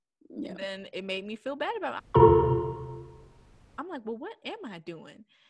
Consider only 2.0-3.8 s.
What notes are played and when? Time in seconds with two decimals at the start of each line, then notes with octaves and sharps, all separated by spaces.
2.14 D#2 C3 F4 A4 A#5 C6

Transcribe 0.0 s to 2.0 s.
Yeah. And then it made me feel bad about it.